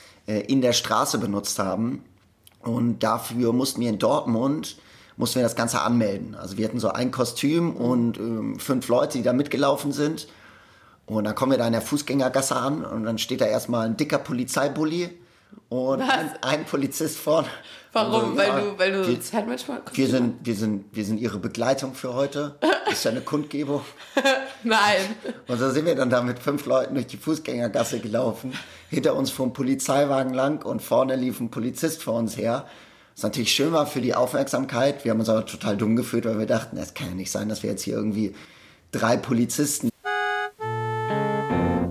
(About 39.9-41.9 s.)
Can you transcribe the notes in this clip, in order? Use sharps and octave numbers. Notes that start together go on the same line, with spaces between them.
G#4 F#5
A#2 A4
C#3 G#3
F#1 F2 B2 A#3 C4